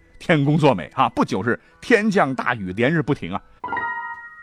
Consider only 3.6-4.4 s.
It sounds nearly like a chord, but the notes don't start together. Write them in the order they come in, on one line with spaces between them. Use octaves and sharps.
B5 F6 A#5 A#6 D#6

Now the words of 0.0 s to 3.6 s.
天公作美啊！不久是天降大雨，连日不停啊。